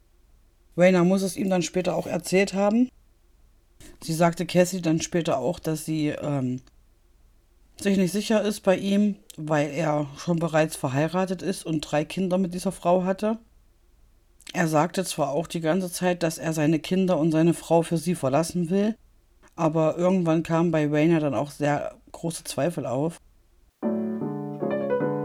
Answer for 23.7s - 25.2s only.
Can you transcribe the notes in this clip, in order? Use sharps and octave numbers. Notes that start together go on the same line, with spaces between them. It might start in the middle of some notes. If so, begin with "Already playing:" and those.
A2 F#3 A3 D5
D3 G#3
C#3 F3 G#3 C#5
D5
C#5
B4
D3 G#3 B4